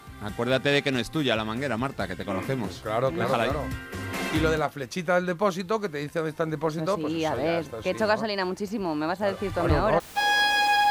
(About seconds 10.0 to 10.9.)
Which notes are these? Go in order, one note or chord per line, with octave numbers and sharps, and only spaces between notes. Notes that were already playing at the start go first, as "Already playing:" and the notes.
G#5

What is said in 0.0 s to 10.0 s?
acuérdate de que no es tuya la manguera, Marta, que te conocemos. Claro, claro, Déjala ahí. claro. Y lo de la flechita del depósito, que te dice dónde está el depósito, sí, pues eso a ya, ver, que sí, echo ¿no? gasolina muchísimo, me vas a decir tú Bueno, ahora.